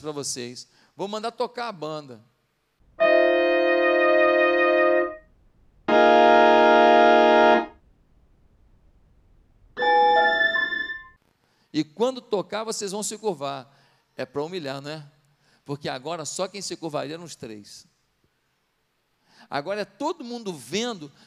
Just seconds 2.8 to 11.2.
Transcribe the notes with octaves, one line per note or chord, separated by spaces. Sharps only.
D#4 F4 C5 D#5 E5
A#3 D#4 F4 G#4
B4 G#5 A6
E5 F6
C6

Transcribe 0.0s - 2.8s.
para vocês. Vou mandar tocar a banda.